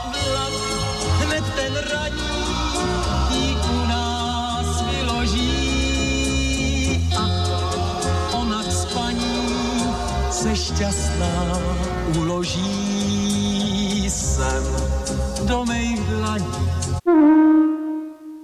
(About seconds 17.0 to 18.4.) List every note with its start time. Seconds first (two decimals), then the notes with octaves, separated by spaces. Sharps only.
17.07 F4
17.14 D#4
17.21 D4
17.29 D#4